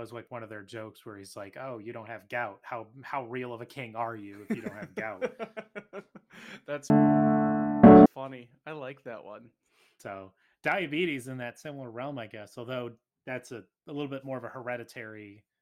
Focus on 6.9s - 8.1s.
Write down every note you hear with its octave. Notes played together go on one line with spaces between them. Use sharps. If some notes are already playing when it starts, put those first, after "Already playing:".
Already playing: D3 A3
F#3 A3 D4